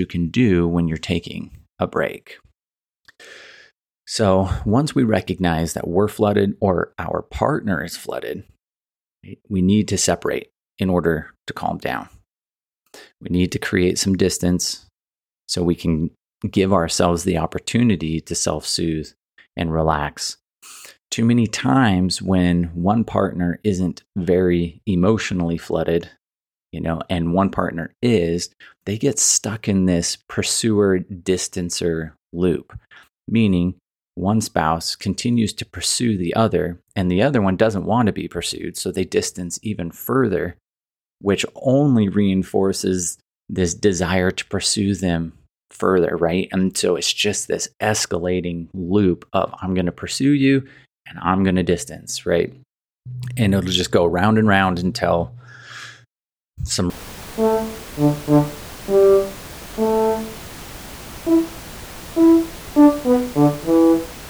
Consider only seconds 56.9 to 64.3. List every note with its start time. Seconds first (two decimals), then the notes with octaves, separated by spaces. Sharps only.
57.39 A3
57.98 D3
58.28 D3
58.88 G3
59.78 A3
61.27 E4
62.17 E4
62.76 D4
63.05 B3
63.36 D3
63.65 E3